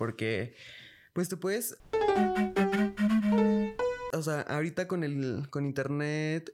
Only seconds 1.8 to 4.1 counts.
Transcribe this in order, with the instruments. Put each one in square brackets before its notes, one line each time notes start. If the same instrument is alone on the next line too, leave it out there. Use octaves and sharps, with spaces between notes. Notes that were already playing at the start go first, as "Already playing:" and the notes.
[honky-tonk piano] A4
G#4
G4
[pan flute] G#3 [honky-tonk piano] F#4
[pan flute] G#3
[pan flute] G3 [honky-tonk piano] G4
[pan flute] G3
G#3
G#3
A3
G#3
[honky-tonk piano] A#4
A4
B4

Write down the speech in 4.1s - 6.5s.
o sea, ahorita con el, con internet